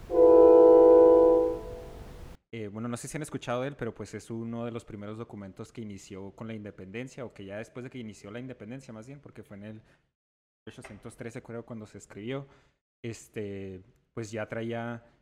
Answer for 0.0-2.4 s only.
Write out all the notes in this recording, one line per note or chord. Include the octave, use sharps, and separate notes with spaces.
E4 F4 G4 A4 B4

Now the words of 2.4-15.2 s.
Eh, bueno, no sé si han escuchado de él, pero pues es uno de los primeros documentos que inició con la independencia, o que ya después de que inició la independencia más bien, porque fue en el 1813 creo cuando se escribió, este, pues ya traía,